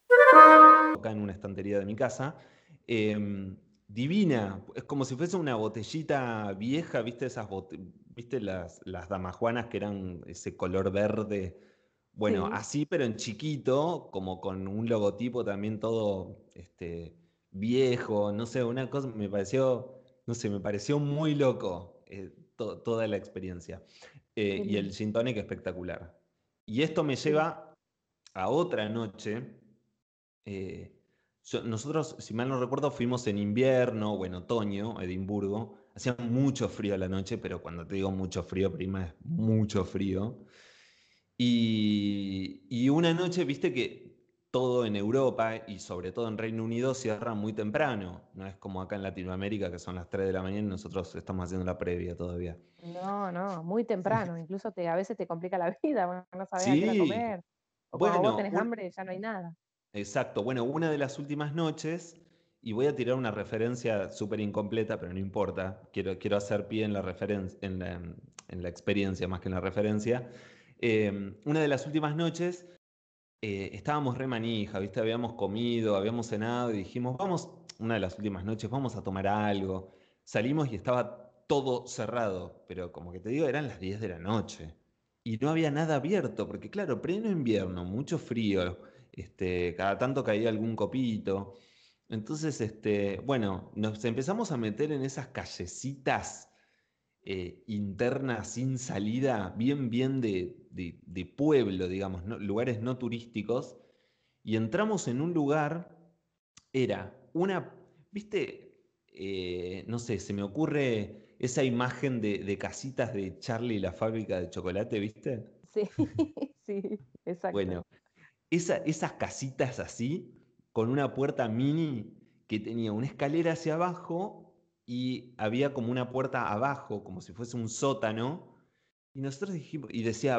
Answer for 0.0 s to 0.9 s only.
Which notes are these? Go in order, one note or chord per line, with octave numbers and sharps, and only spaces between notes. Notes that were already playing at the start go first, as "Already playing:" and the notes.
B4
D5
C5
D#4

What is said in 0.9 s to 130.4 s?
acá en una estantería de mi casa. Em, divina, es como si fuese una botellita vieja, ¿viste esas viste las, las damajuanas que eran ese color verde? Bueno, así pero en chiquito, como con un logotipo también todo este, viejo, no sé, una cosa me pareció, no sé, me pareció muy loco eh, toda la experiencia. Eh, y el gin tonic espectacular. Y esto me lleva a otra noche. Eh, nosotros, si mal no recuerdo, fuimos en invierno o en otoño a Edimburgo. Hacía mucho frío la noche, pero cuando te digo mucho frío, prima, es mucho frío. Y, y una noche, viste que todo en Europa y sobre todo en Reino Unido cierra muy temprano. No es como acá en Latinoamérica que son las 3 de la mañana y nosotros estamos haciendo la previa todavía. No, no, muy temprano. Incluso te, a veces te complica la vida, no sabes qué comer. O cuando vos tenés hambre ya no hay nada. Exacto. Bueno, una de las últimas noches, y voy a tirar una referencia súper incompleta, pero no importa. Quiero, quiero hacer pie en la, referencia, en, la, experiencia más que en la referencia. Eh, una de las últimas noches eh, estábamos re manija, ¿viste? Habíamos comido, habíamos cenado y dijimos, vamos, una de las últimas noches, vamos a tomar algo. Salimos y estaba todo cerrado, pero como que te digo, eran las 10 de la noche. Y no había nada abierto, porque claro, pleno invierno, mucho frío, este, cada tanto caía algún copito. Entonces, este, bueno, nos empezamos a meter en esas callecitas eh, interna sin salida, bien, bien de, pueblo, digamos, lugares no turísticos, y entramos en un lugar, era una, viste, eh, no sé, se me ocurre esa imagen de, casitas de Charlie y la fábrica de chocolate, ¿viste? Sí, sí, exacto. Bueno, esas casitas así, con una puerta mini que tenía una escalera hacia abajo y había como una puerta abajo, como si fuese un sótano, y nosotros dijimos, y decía